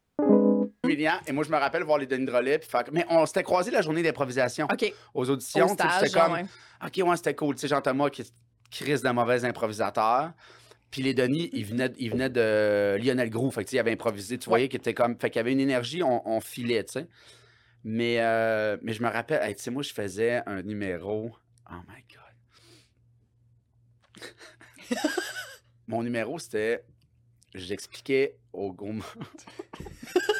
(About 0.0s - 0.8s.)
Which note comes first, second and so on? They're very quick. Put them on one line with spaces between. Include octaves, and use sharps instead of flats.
D4 G#4 C4 G#3 B4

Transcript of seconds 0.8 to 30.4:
humiliant. Et moi, je me rappelle voir les Denis de relais. Puis faire... Mais on s'était croisés la journée d'improvisation aux auditions. au C'était comme, ouais. OK, ouais, c'était cool. Tu sais, Jean-Thomas qui, qui risque d'un mauvais improvisateur. Puis les Denis, ils venaient de Lionel Groux. Fait que, tu sais, il avait improvisé. Tu voyais qu'il était comme. Fait qu'il y avait une énergie, on, on filait, tu sais. Mais, euh, mais je me rappelle, hey, tu sais, moi, je faisais un numéro. Oh my God. Mon numéro, c'était. J'expliquais au monde.